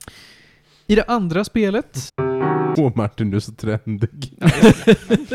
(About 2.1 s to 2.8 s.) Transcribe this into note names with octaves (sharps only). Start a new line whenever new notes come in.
C3
D#3 F#3 C#4 F#4